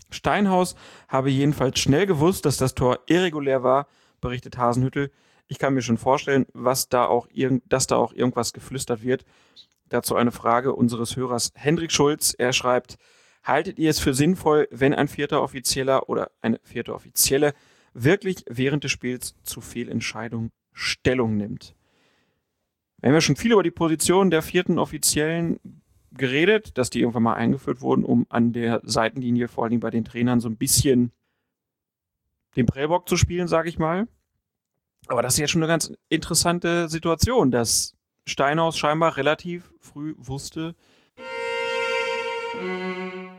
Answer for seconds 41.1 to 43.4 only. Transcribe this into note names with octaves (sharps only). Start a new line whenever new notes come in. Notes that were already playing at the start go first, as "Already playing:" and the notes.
A#4 C5
F#3